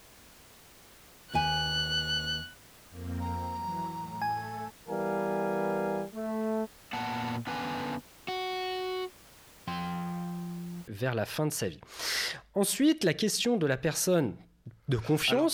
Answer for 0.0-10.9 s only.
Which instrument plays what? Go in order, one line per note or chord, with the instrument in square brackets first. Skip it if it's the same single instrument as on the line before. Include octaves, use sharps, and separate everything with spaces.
[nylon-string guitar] D#2 B4 G#5 [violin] F#6
[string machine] F2 A#3 C4
[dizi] A#5
[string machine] E3 F#3
A2
[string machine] A3 A4 [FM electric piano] G#5
[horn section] E3 G3 B3 A#4 F5 G#5
A3
[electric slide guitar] A#2 A#3 B3 F#5 A5
D3 B3 C#4 D4 B4 G#5
[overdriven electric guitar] F#4
[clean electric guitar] F3 G5 C6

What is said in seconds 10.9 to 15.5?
vers la fin de sa vie. Ensuite, la question de la personne de confiance.